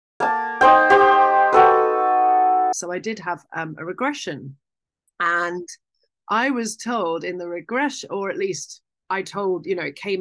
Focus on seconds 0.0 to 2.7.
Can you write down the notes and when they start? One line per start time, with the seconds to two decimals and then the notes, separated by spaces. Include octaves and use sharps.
0.20 A#3 A5
0.61 D#4 C5 G5
0.90 G4 C5
1.53 F#4 A4 B4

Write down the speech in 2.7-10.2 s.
So I did have um, a regression. And I was told in the regression or at least I told you know it came